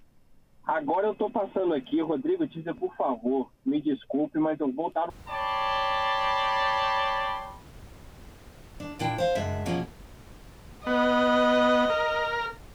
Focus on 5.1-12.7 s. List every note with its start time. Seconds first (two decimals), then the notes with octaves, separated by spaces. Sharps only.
5.28 C#5 D5 G5 A5 B5 C6
8.80 D4
8.99 A#2 D4 E4 G5
9.18 C5 F5
9.35 F#2 C#3 G#3 D4 E5
9.66 B2 F3 A#3 C#4 G#4
10.86 B3 D#5
11.90 A#4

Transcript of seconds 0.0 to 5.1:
Agora eu tô passando aqui, Rodrigo Teaser, por favor, me desculpe, mas eu vou dar